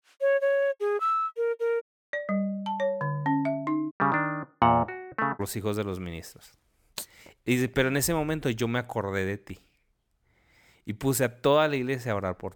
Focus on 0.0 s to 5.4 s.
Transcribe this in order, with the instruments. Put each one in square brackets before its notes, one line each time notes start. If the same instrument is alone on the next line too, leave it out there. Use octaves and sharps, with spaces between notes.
[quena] C#5
C#5
G#4
E6
A#4
A#4
[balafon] D5
G3
A5
C#5
D3
C#4
E5
D#4
[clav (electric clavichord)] C#3 G3
D#3 D4
E2 A#2 F#5
F#4
C#3 A3